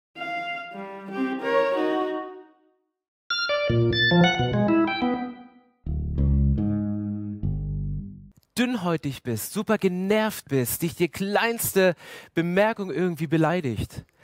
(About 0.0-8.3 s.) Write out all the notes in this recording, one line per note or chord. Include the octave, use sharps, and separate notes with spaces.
F5
G3
C4 G4
A#4 C#5
D#4 F#4
F6
D5
A#2
A6
F3
F#5
B2
G#3
E4
G5
B3
D1
C#2
G#2
G1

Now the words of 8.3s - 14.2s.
dünnhäutig bist, super genervt bist, dich die kleinste Bemerkung irgendwie beleidigt.